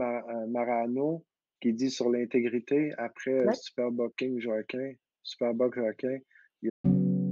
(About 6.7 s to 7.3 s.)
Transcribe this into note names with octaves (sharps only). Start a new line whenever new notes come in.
C#3 F#3 B3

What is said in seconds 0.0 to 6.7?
euh, Marano, qui dit sur l'intégrité, après euh, Super Bucking Joaquin, Super Joaquin, il